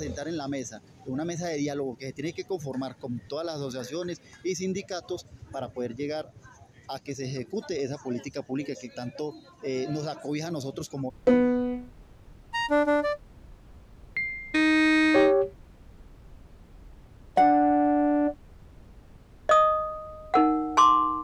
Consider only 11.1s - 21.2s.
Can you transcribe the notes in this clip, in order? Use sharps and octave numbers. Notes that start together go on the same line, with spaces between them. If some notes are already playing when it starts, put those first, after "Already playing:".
B3
A#5
D4
D4
D5
C7
D#4
G4 C#5
D4 F#5
D#5 D#6
D#4 A#4 F#5
A5 C6 D6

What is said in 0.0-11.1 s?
sentar en la mesa, en una mesa de diálogo que se tiene que conformar con todas las asociaciones y sindicatos para poder llegar a que se ejecute esa política pública que tanto eh, nos acobija a nosotros como